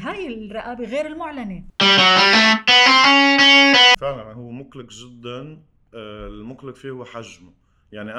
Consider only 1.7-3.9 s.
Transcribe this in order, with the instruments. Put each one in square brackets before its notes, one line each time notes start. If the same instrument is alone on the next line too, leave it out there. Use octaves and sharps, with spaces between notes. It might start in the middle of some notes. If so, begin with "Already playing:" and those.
[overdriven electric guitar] G3
F#3
G3
A3
B3
C4
C#4
C#4
B3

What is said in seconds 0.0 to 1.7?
هاي الرقابة غير المعلنة.